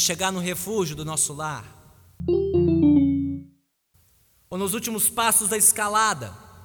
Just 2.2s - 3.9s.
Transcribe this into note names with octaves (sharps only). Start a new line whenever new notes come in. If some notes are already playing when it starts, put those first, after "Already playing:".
Already playing: E2 C#3 F3
F4
G4
F2 D3 F3 F4
E4
D4
C#4